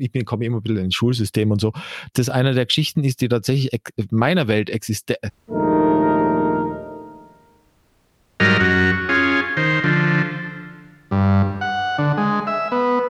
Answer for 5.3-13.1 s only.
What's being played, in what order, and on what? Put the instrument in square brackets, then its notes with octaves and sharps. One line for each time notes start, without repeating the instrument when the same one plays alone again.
[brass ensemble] A#1 D#2 G#2 A3 D#4 A#4
[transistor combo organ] G#2 F#3 G3 A#4 D#5 F6
F#2 F#4
C#4 F4 G#4
D#3 C5
D3 F3
G2
F#5
D3
G#3
E5
B3